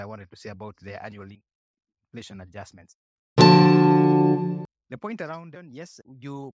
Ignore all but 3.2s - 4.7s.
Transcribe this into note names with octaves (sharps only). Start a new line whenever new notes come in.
D3 F3 F#4 E5 A5